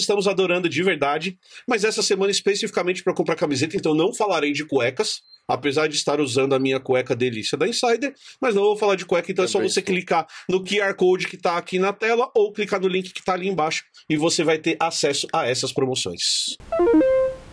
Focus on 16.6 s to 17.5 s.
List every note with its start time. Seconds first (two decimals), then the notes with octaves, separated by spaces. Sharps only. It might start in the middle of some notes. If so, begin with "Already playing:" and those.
16.72 E5
16.79 F4
16.86 A#4
16.93 D#4
17.01 C5